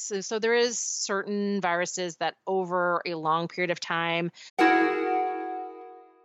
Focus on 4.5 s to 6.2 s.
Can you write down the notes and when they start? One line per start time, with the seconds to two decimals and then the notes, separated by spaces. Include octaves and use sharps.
4.59 E4 F#4 G#4 A#4 F#5